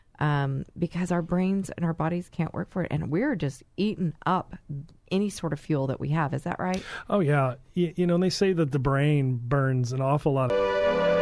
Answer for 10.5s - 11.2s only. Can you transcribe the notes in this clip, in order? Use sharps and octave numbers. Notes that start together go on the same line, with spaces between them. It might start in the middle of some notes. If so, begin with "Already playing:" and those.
Already playing: G3 D4 B4 D5
F3 G#3 B3 D4